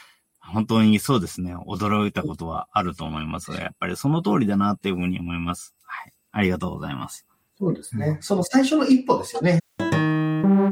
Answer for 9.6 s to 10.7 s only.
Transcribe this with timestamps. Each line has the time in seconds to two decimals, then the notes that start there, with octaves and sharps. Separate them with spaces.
9.79 E4
9.92 D#3
10.43 G3